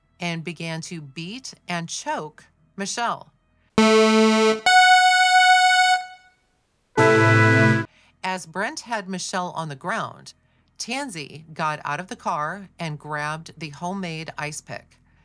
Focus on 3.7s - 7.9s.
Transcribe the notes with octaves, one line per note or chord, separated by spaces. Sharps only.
A3
F#5
A2 C3 E4 A4 B4 E5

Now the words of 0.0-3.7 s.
and began to beat and choke Michelle.